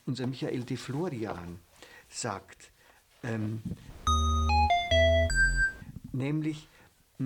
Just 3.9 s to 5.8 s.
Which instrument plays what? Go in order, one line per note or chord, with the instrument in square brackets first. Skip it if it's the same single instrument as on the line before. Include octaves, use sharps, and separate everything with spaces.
[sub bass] D#2 [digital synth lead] D#6
[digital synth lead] G#5
F5
[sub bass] E2 [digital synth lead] E5
[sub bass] F1 [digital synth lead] G6